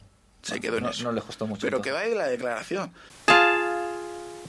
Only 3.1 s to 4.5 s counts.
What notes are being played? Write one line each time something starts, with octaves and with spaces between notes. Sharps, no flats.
F4 G#4 F5 A5